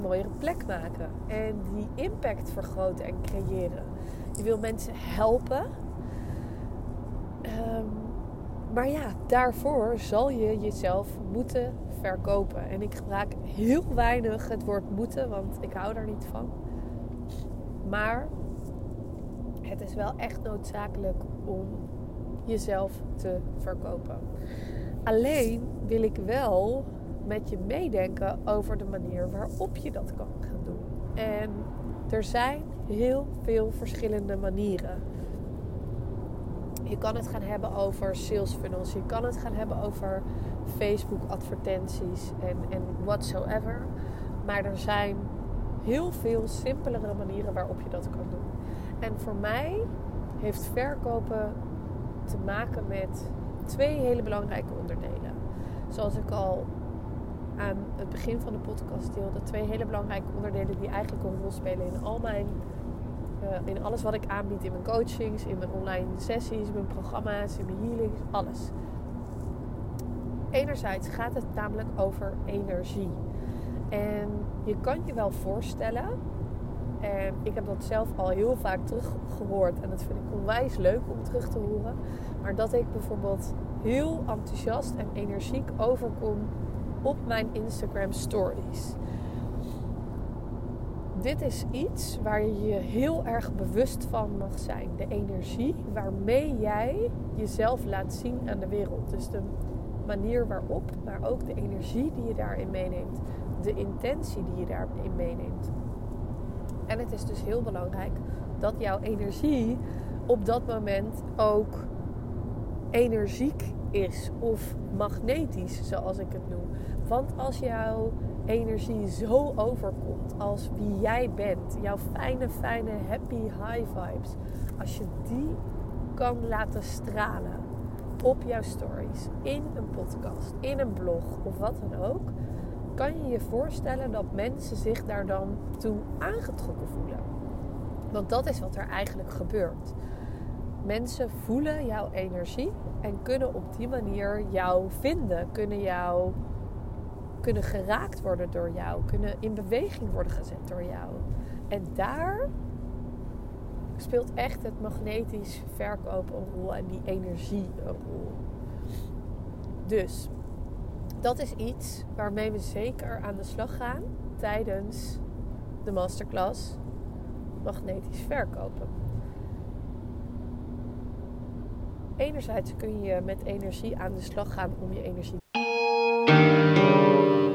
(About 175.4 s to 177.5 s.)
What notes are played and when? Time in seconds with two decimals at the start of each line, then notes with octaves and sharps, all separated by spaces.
175.56 A#3 G#5
176.28 D#3 D4 G4
176.76 C#3 G3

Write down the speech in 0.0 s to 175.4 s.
mooiere plek maken. En die impact vergroten en creëren. Je wil mensen helpen. Maar ja, daarvoor zal je jezelf moeten verkopen. En ik gebruik heel weinig het woord moeten, want ik hou daar niet van. Maar het is wel echt noodzakelijk om jezelf te verkopen. Alleen wil ik wel met je meedenken over de manier waarop je dat kan gaan doen. En er zijn heel veel verschillende manieren. Je kan het gaan hebben over sales funnels. Je kan het gaan hebben over Facebook advertenties en, en whatsoever. Maar er zijn heel veel simpelere manieren waarop je dat kan doen. En voor mij heeft verkopen te maken met twee hele belangrijke onderdelen. Zoals ik al aan het begin van de podcast deelde, twee hele belangrijke onderdelen die eigenlijk een rol spelen in al mijn uh, in alles wat ik aanbied in mijn coachings, in mijn online sessies, mijn programma's, in mijn healings, alles. Enerzijds gaat het namelijk over energie. En je kan je wel voorstellen, en ik heb dat zelf al heel vaak teruggehoord en dat vind ik onwijs leuk om terug te horen, maar dat ik bijvoorbeeld heel enthousiast en energiek overkom op mijn Instagram stories dit is iets waar je je heel erg bewust van mag zijn. De energie waarmee jij jezelf laat zien aan de wereld. Dus de manier waarop, maar ook de energie die je daarin meeneemt. De intentie die je daarin meeneemt. En het is dus heel belangrijk dat jouw energie op dat moment ook energiek is of magnetisch, zoals ik het noem. Want als jouw energie zo overkomt als wie jij bent, jouw fijne, fijne, happy high vibes, als je die kan laten stralen op jouw stories, in een podcast, in een blog of wat dan ook, kan je je voorstellen dat mensen zich daar dan toe aangetrokken voelen. Want dat is wat er eigenlijk gebeurt. Mensen voelen jouw energie en kunnen op die manier jou vinden, kunnen jou kunnen geraakt worden door jou, kunnen in beweging worden gezet door jou. En daar speelt echt het magnetisch verkopen een rol en die energie een rol. Dus dat is iets waarmee we zeker aan de slag gaan tijdens de masterclass magnetisch verkopen. Enerzijds kun je met energie aan de slag gaan om je energie